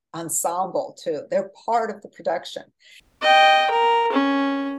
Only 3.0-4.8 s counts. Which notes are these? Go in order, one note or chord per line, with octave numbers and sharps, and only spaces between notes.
D#5 G5
A#4
C#4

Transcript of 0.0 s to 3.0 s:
ensemble too. They're part of the production.